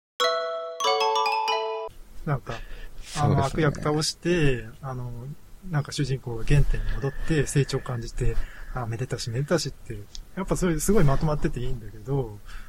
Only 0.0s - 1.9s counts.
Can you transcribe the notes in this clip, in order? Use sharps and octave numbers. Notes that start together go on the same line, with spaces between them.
B4 E5 C#6 E6
C#6
A4 C#5 F#5 B5 D6
A5 C#6
B5 D6
G#5
A5
A4 E5 G#5 B5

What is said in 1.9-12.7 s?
なんか、あの、悪役倒して、あの、なんか主人公が原点に戻って成長を感じて、あ、めでたしめでたしって、やっぱそれすごいまとまってていいんだけど、